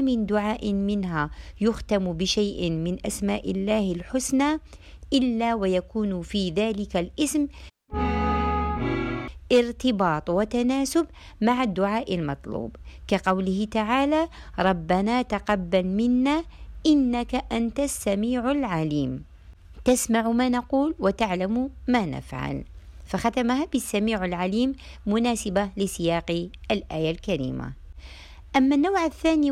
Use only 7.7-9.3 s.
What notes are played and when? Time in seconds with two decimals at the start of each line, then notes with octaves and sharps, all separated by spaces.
7.93 D2 C#3 F3 A3 B3 G#4
8.76 G1 B2 C#4 E4